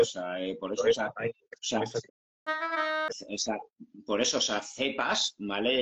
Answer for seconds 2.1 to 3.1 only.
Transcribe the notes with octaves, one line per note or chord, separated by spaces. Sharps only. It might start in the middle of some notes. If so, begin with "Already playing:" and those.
D#4
E4
E4
D#4